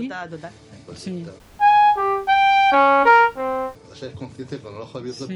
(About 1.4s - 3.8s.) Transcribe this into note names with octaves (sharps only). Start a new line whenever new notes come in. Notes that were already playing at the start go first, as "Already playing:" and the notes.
G#5
G4
G5
C#4
A#4
C4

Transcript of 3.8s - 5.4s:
O sea, es consciente con el ojo abierto, Sí.